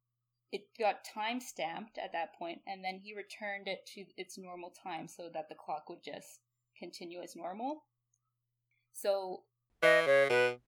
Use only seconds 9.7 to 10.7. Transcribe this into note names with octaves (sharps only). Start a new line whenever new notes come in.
E3 D#5
C#3 C#5
B2 B4